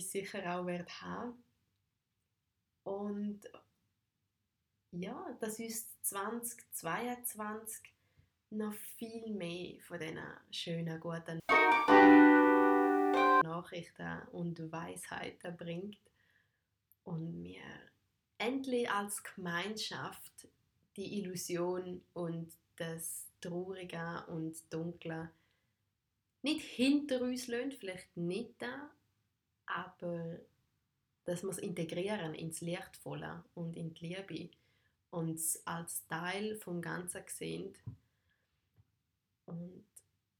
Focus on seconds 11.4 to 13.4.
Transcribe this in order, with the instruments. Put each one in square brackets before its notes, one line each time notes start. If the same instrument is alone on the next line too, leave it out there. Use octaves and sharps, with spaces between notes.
[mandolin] D#4 F#4 A#4
D6
[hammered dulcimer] D4 F#4 G4 [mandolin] B4
[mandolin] C5 G5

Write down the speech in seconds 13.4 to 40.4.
Nachrichten und Weisheiten bringt und wir endlich als Gemeinschaft die Illusion und das Traurige und Dunkle nicht hinter uns lassen, vielleicht nicht da, aber dass wir es integrieren ins Lichtvolle und in die Liebe und als Teil vom Ganzen sehen und